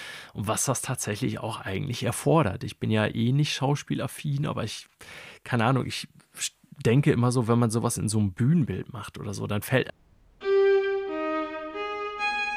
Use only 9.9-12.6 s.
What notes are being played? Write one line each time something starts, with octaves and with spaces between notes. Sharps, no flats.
G4
D#4
G#4
G#5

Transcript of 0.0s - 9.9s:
und was das tatsächlich auch eigentlich erfordert. Ich bin ja eh nicht schauspielaffin, aber ich, keine Ahnung, ich denke immer so, wenn man sowas in so einem Bühnenbild macht oder so, dann fällt